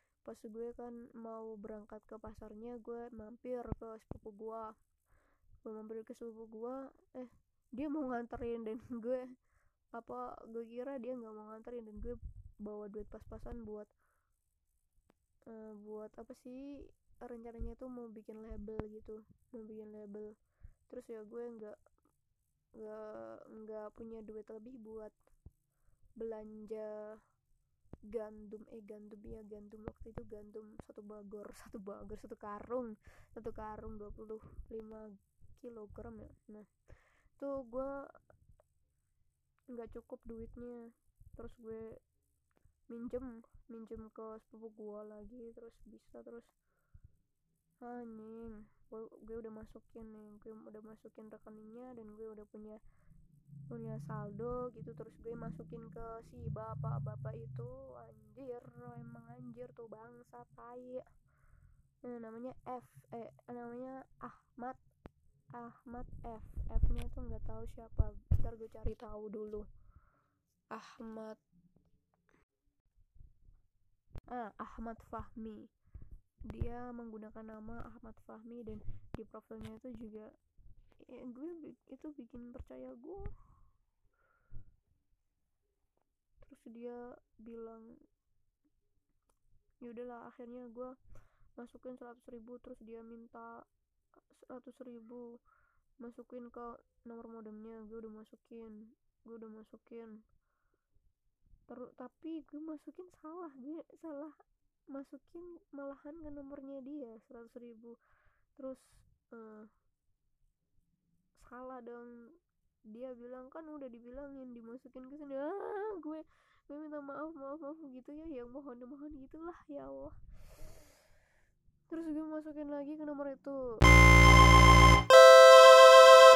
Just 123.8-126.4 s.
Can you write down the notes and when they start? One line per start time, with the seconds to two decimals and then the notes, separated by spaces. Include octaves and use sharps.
123.81 A#1 C6
125.10 C5 E5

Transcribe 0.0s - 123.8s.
pas gue kan mau berangkat ke pasarnya gue mampir ke sepupu gue. Gue mampir ke sepupu gue eh dia mau nganterin dan gue apa gue kira dia nggak mau nganterin dan gue bawa duit pas-pasan buat uh, buat apa sih rencananya tuh mau bikin label gitu mau bikin label. Terus ya gue nggak nggak punya duit lebih buat belanja gandum eh gandum ya gandum. Waktu itu gandum satu bagor satu bagor satu karung. Satu karung 25 kilogram ya. Nah tuh gue nggak cukup duitnya. Terus gue minjem minjem ke sepupu gue lagi. Terus bisa terus anjing gue, gue udah masukin nih gue udah masukin rekeningnya dan gue udah punya punya saldo gitu. Terus gue masukin ke si bapak-bapak itu anjir emang anjir tuh bangsa tai. Nah, namanya F eh namanya Ahmad Ahmad F. F nya tuh nggak tahu siapa ntar gue cari tahu dulu. Ahmad ah Ahmad Fahmi dia menggunakan nama Ahmad Fahmi dan di profilnya itu juga ya, gue itu bikin percaya gue. Terus dia bilang yaudahlah akhirnya gue masukin 100 ribu terus dia minta 100 ribu masukin ke nomor modemnya gue udah masukin gue udah masukin. Terus tapi gue masukin salah gue salah masukin malahan ke nomornya dia 100 ribu. Terus uh, salah dong. Dia bilang kan udah dibilangin dimasukin ke sini. Ah gue gue minta maaf maaf maaf gitu ya. Yang mohon mohon gitulah ya Allah. Terus gue masukin lagi ke nomor itu.